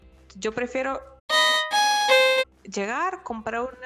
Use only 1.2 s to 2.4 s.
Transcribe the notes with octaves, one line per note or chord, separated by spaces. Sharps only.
D#5 B5
G#5
C5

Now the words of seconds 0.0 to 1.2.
Yo prefiero